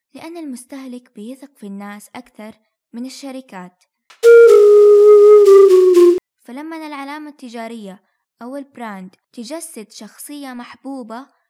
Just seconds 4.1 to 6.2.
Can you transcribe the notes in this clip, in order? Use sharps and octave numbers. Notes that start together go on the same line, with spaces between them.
A#4
G#4
G4
F#4
F4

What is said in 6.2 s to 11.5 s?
فلما العلامة التجارية أو البراند تجسد شخصية محبوبة